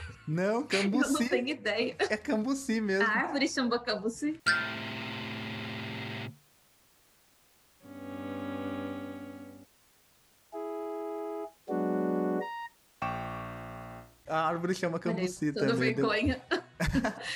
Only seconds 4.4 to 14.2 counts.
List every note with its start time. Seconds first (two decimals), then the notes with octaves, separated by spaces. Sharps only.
4.47 A2 C3 F6 G6 A6
7.85 G2 B3 C#4
10.53 E4 G#4
11.69 F#3 G#3 B3 D4 F#4
12.41 A#5
13.02 A#1 G5 C#6 D6 E7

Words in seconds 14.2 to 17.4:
A árvore chama cambuci Olha, também. vergonha.